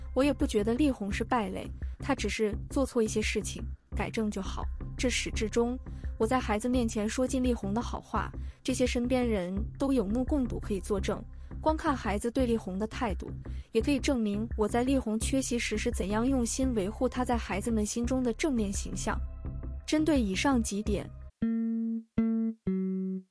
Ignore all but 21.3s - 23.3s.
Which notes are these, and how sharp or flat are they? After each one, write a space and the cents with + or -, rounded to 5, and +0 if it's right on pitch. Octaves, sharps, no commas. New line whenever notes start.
A#3 -45
A3 +40
F#3 +35